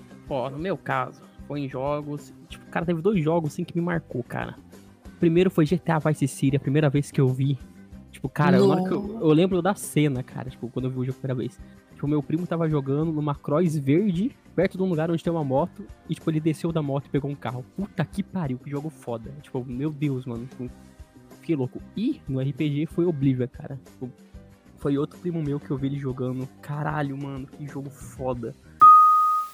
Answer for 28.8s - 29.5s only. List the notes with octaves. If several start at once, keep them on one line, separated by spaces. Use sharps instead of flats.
D#6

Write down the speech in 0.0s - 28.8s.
Ó, no meu caso, foi em jogos. Tipo, cara, teve dois jogos assim que me marcou, cara. Primeiro foi GTA Vice City, a primeira vez que eu vi. Tipo, cara, eu, eu, eu, lembro da cena, cara, tipo, quando eu vi o jogo a primeira vez. Tipo, meu primo tava jogando numa Cross verde, perto de um lugar onde tem uma moto, e, tipo, ele desceu da moto e pegou um carro. Puta que pariu, que jogo foda. Tipo, meu Deus, mano. Tipo, que louco. E no RPG foi Oblivion, cara. Tipo, foi outro primo meu que eu vi ele jogando. Caralho, mano, que jogo foda.